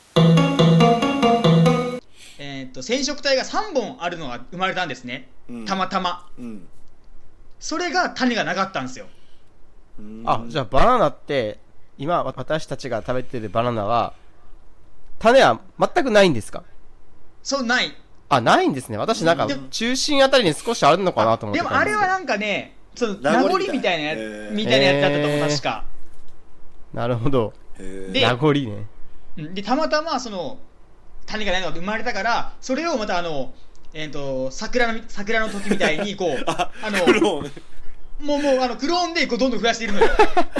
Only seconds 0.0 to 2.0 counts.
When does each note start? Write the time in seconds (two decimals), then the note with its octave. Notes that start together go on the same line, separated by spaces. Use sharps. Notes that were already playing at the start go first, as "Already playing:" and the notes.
0.17 E3
0.37 C#4
0.59 E3
0.81 A#3
1.02 C#4
1.23 A#3
1.45 E3
1.66 B3